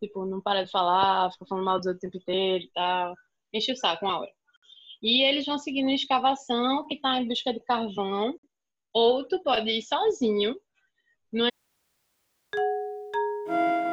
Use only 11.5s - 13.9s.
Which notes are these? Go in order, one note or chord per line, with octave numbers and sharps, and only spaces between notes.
G#4 F#5
G#4 A#5
E4 F5